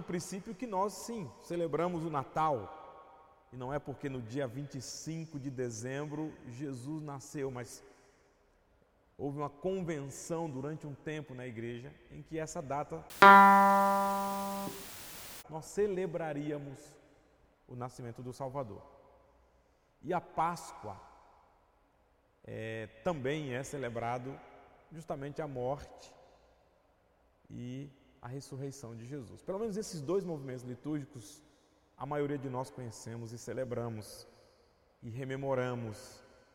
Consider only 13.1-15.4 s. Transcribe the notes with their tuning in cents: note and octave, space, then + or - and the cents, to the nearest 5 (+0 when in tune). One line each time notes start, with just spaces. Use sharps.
G3 +10